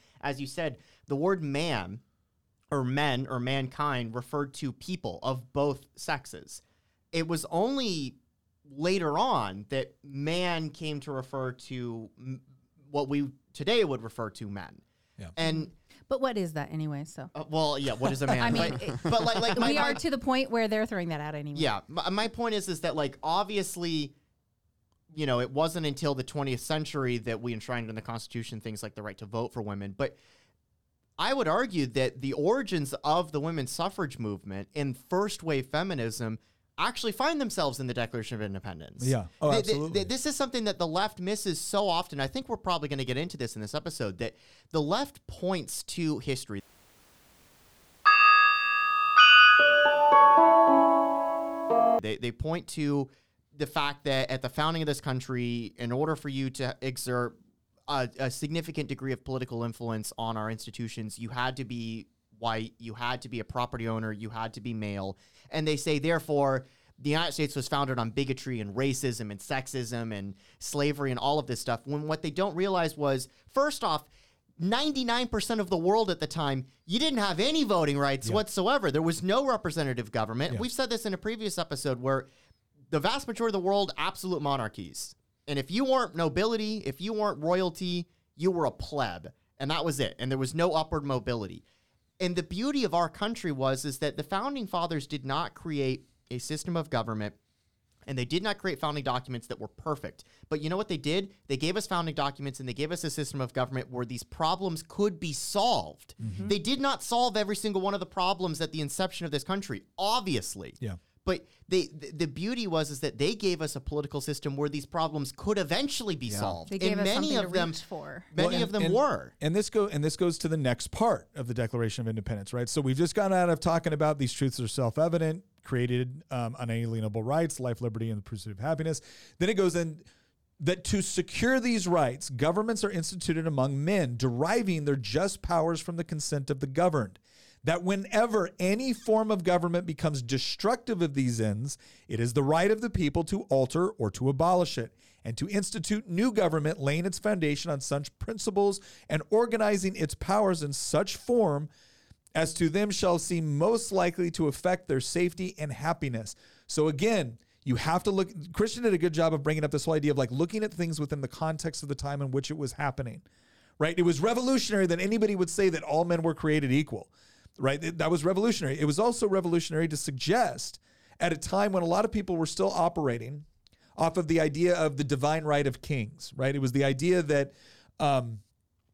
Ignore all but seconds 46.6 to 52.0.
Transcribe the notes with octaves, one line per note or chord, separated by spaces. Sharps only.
D6 D#6 G#6
D#6 F#6 D#7 F#7
D5
A5
C#5
E4
C#4
A#3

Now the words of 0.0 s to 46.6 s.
as you said, the word man or men or mankind referred to people of both sexes. It was only later on that man came to refer to what we today would refer to men. Yeah. And But what is that anyway? So uh, well, yeah, what is a man? I mean, but, it- but like, like my, we are my- to the point where they're throwing that out anyway. yeah. My, my point is, is that like obviously, you know, it wasn't until the 20th century that we enshrined in the Constitution things like the right to vote for women. But I would argue that the origins of the women's suffrage movement and first wave feminism actually find themselves in the Declaration of Independence. Yeah. Oh, absolutely. th- this is something that the left misses so often. I think we're probably going to get into this in this episode that the left points to history.